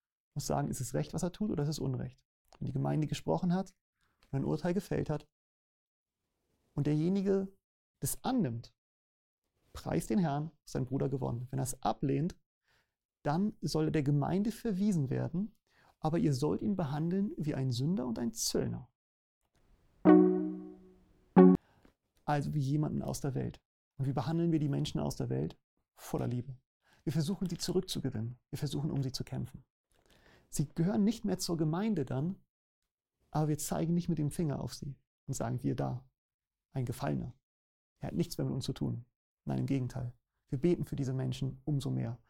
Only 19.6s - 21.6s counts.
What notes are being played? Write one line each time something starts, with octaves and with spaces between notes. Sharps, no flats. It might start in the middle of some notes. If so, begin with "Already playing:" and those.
F#3 D#4 F#4
F#3 C#4 F#4